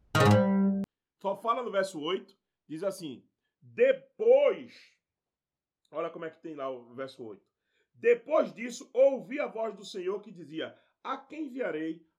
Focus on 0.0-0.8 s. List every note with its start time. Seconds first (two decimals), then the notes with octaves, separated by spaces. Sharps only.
0.15 D#3
0.20 C#3
0.25 G#2
0.31 G3